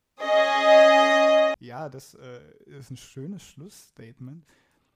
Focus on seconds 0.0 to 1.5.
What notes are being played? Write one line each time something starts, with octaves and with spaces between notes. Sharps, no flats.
C#4 G#4 D#5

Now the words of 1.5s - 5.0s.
Ja, das äh, ist ein schönes Schlussstatement.